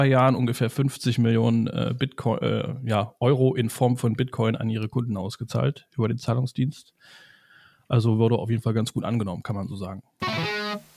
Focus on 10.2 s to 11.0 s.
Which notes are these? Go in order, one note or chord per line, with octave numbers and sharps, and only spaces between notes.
F#4
A3
E4
E3
G#3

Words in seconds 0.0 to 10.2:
Jahren ungefähr 50 Millionen äh, Bitcoin, äh, ja, Euro in Form von Bitcoin an ihre Kunden ausgezahlt über den Zahlungsdienst. Also wurde auf jeden Fall ganz gut angenommen, kann man so sagen.